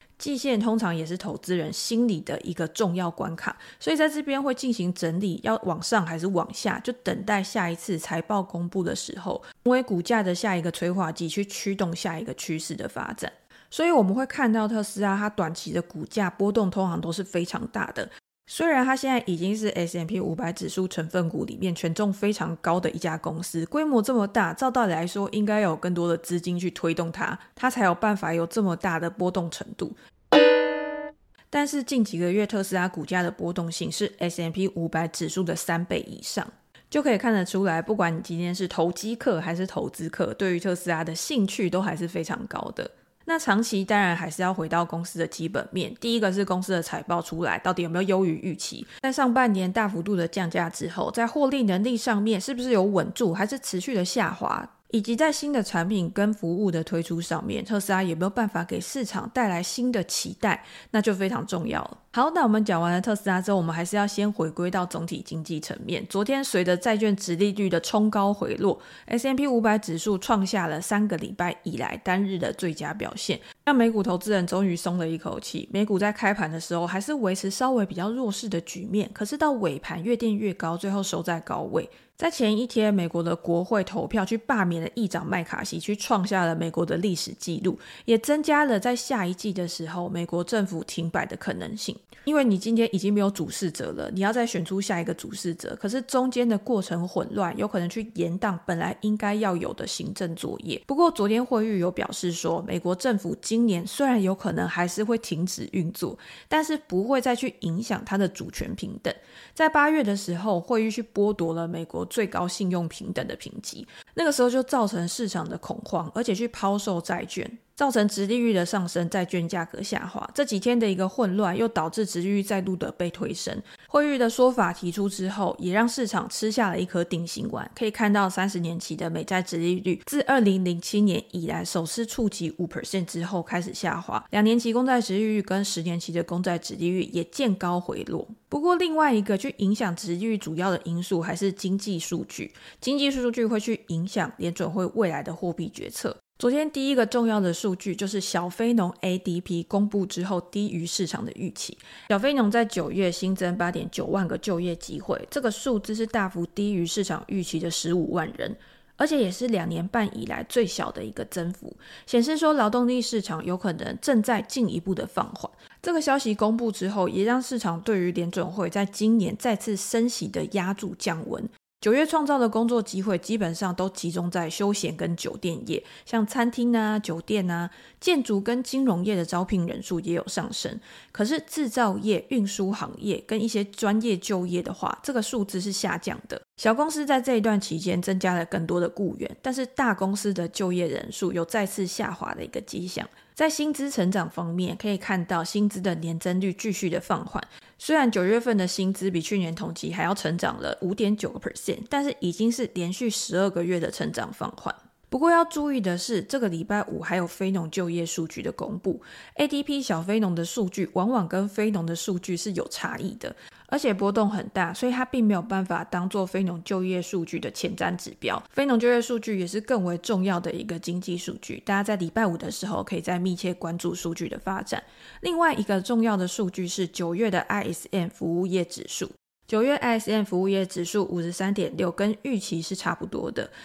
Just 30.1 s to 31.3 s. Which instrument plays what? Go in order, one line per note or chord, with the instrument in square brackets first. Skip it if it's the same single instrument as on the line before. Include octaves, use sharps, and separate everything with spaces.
[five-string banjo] D4 D#4 B4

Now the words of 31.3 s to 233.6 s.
但是近几个月特斯拉股价的波动性是 S M P 五百指数的三倍以上，就可以看得出来，不管你今天是投机客还是投资客，对于特斯拉的兴趣都还是非常高的。那长期当然还是要回到公司的基本面。第一个是公司的财报出来到底有没有优于预期，在上半年大幅度的降价之后，在获利能力上面是不是有稳住，还是持续的下滑？以及在新的产品跟服务的推出上面，特斯拉有没有办法给市场带来新的期待，那就非常重要了。好，那我们讲完了特斯拉之后，我们还是要先回归到总体经济层面。昨天随着债券殖利率的冲高回落，S M P 五百指数创下了三个礼拜以来单日的最佳表现，让美股投资人终于松了一口气。美股在开盘的时候还是维持稍微比较弱势的局面，可是到尾盘越垫越高，最后收在高位。在前一天，美国的国会投票去罢免了议长麦卡锡，去创下了美国的历史记录，也增加了在下一季的时候美国政府停摆的可能性。因为你今天已经没有主事者了，你要再选出下一个主事者，可是中间的过程混乱，有可能去延宕本来应该要有的行政作业。不过昨天会议有表示说，美国政府今年虽然有可能还是会停止运作，但是不会再去影响它的主权平等。在八月的时候，会议去剥夺了美国。最高信用平等的评级，那个时候就造成市场的恐慌，而且去抛售债券。造成殖利率的上升，债券价格下滑。这几天的一个混乱，又导致殖利率再度的被推升。汇率的说法提出之后，也让市场吃下了一颗定心丸。可以看到，三十年期的美债殖利率自二零零七年以来首次触及五 percent 之后开始下滑。两年期公债殖利率跟十年期的公债殖利率也见高回落。不过，另外一个去影响殖利率主要的因素还是经济数据。经济数据会去影响联准会未来的货币决策。昨天第一个重要的数据就是小非农 ADP 公布之后低于市场的预期。小非农在九月新增八点九万个就业机会，这个数字是大幅低于市场预期的十五万人，而且也是两年半以来最小的一个增幅，显示说劳动力市场有可能正在进一步的放缓。这个消息公布之后，也让市场对于联准会在今年再次升息的压注降温。九月创造的工作机会基本上都集中在休闲跟酒店业，像餐厅啊、酒店啊、建筑跟金融业的招聘人数也有上升。可是制造业、运输行业跟一些专业就业的话，这个数字是下降的。小公司在这一段期间增加了更多的雇员，但是大公司的就业人数有再次下滑的一个迹象。在薪资成长方面，可以看到薪资的年增率继续的放缓。虽然九月份的薪资比去年同期还要成长了五点九个 percent，但是已经是连续十二个月的成长放缓。不过要注意的是，这个礼拜五还有非农就业数据的公布，ADP 小非农的数据往往跟非农的数据是有差异的。而且波动很大，所以它并没有办法当做非农就业数据的前瞻指标。非农就业数据也是更为重要的一个经济数据，大家在礼拜五的时候可以再密切关注数据的发展。另外一个重要的数据是九月的 ISM 服务业指数，九月 ISM 服务业指数五十三点六，跟预期是差不多的，